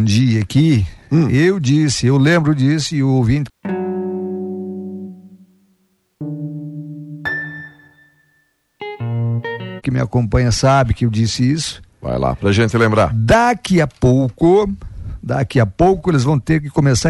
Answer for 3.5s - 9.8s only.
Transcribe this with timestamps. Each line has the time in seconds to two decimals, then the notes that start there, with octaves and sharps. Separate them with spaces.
3.65 G2 F#3
6.21 D3 D#3 D4
7.25 A6
8.81 G#4
9.00 A#2
9.44 A#4
9.60 F#3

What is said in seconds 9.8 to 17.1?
que me acompanha sabe que eu disse isso. Vai lá, pra gente lembrar. Daqui a pouco, daqui a pouco eles vão ter que começar